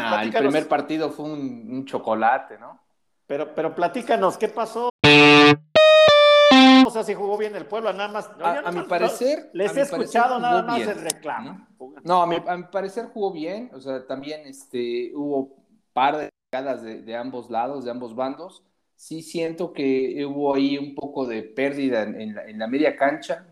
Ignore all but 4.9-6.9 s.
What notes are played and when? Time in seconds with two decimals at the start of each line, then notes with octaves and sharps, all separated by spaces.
5.04 D3
5.76 D#5
6.08 D5
6.51 C4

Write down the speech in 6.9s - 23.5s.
O sea, si jugó bien el pueblo, nada más. a, mi parecer. les he escuchado nada más el reclamo. No, a, mi, parecer jugó bien. O sea, también este, hubo par de llegadas de, ambos lados, de ambos bandos. Sí siento que hubo ahí un poco de pérdida en, la, en la, media cancha.